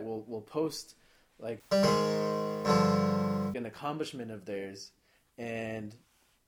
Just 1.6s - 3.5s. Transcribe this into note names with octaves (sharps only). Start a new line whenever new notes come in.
G3
G#2 D#3 G#3
G2 D3 F3